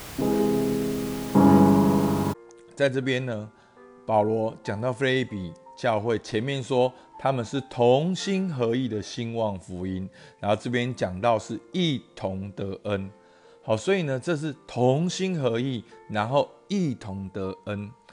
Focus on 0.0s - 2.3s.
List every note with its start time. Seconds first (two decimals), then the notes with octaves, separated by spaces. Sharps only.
0.18 C3 E3 G#3
1.35 G1 G2 E3 G#3 C#4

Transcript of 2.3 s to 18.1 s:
在这边呢，保罗讲到菲利比教会，前面说。他们是同心合意的兴旺福音，然后这边讲到是一同得恩，好，所以呢，这是同心合意，然后一同得恩，